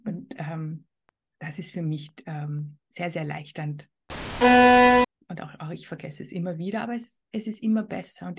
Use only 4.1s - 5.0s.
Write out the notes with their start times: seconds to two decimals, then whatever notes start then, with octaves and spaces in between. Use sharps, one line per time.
4.41 B3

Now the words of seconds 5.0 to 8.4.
Und auch, auch ich vergesse es immer wieder, aber es, es ist immer besser und